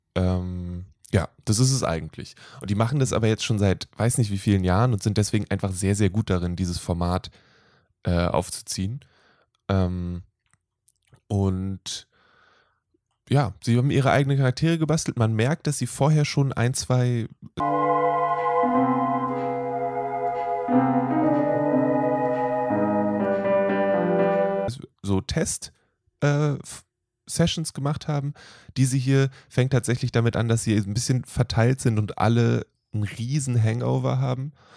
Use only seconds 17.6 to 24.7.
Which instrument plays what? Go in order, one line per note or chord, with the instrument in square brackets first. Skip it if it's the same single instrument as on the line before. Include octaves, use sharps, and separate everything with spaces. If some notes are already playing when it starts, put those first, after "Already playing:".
Already playing: [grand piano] D3 D4 [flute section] B4 F5 G#5 C6
[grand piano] B3
C3 C4
[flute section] G#4 B4 F5 G#5
[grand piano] B3
C3 C4
D#4
[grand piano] D3 D4 [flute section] B4 D#5 G#5
[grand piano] D3 D4
D3 D4
C3 C4
G#2 G#3
[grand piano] G3 [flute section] G4 B4 D5
[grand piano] G3
G3
F3
G3